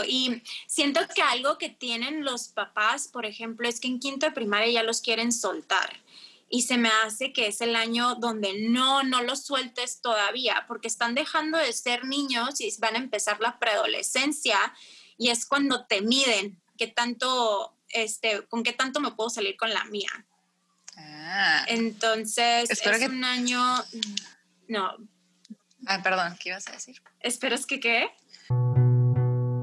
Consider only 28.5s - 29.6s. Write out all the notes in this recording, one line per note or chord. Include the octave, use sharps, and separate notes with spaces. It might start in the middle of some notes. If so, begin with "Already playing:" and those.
Already playing: B2
B2
B2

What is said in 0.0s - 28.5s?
y siento que algo que tienen los papás, por ejemplo, es que en quinto de primaria ya los quieren soltar y se me hace que es el año donde no, no los sueltes todavía, porque están dejando de ser niños y van a empezar la preadolescencia y es cuando te miden qué tanto, este, con qué tanto me puedo salir con la mía. Ah, Entonces, es un año no, Ah, perdón, ¿qué ibas a decir? ¿Esperas que qué?